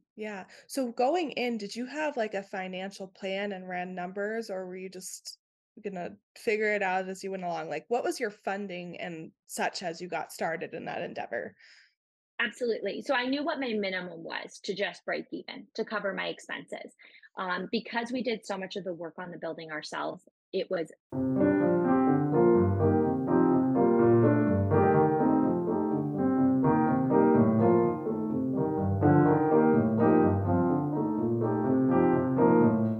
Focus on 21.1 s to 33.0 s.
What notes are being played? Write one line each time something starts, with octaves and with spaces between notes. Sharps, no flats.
C3
G3 D4
F3
C4 G4
D3
F3 A#3 F4
G2
D#3 A#3 D#4 G4
C3
F3 C4 D#4 G4
C3
G3 A#3 F4
A#2
A3 D4
G2
D#3 A3 D#4 G4
D#3
A3 C4 D#4 G4
F3
A3 D#4 G4
D3
G3 C4
C3
D#3 A#3
C3
G3 A#3 D#4 G4
A2
F3 A#3 F4
D#3
A3 D#4
C3
D#3 G3
G2
D3 F3
D#3
A#3 D#4 G4
A2
F3 A#3 D#4 G4
G2
F3 C4 F4
D3
A3 D#4
A#2
A3 D#4 G4
C3
F3 C4 D#4 G4
C3
F3 A#3 D#4
A2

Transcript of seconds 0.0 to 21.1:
Yeah. So going in, did you have like a financial plan and ran numbers, or were you just gonna figure it out as you went along? Like, what was your funding and such as you got started in that endeavor? Absolutely. So I knew what my minimum was to just break even to cover my expenses. Um, because we did so much of the work on the building ourselves, it was,